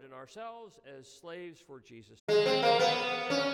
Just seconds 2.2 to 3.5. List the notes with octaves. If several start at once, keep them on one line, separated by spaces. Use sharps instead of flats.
G#3
C4
A#3
B3
C#4